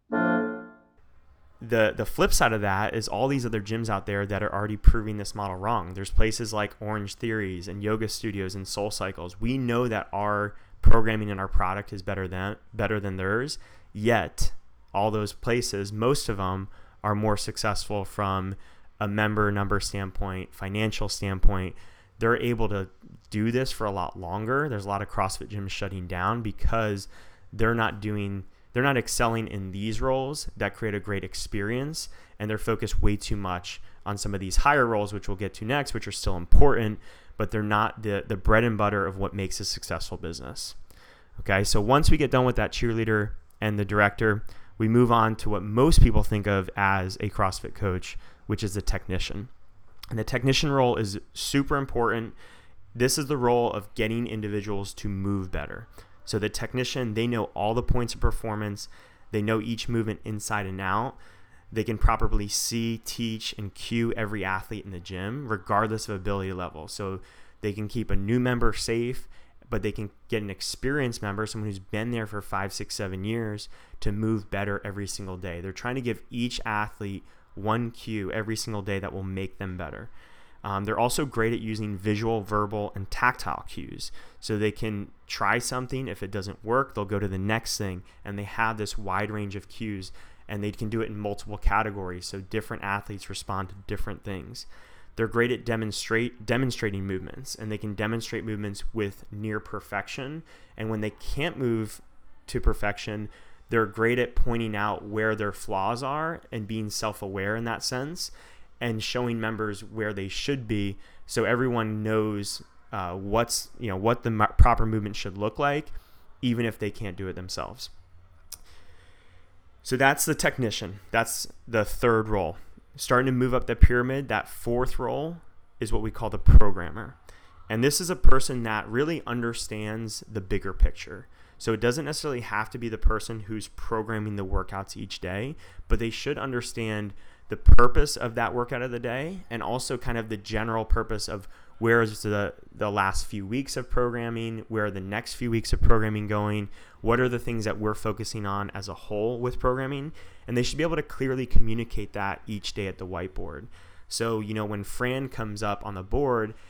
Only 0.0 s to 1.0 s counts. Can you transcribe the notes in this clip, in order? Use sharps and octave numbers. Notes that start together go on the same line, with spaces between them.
A2 F3 A#3 D4 F4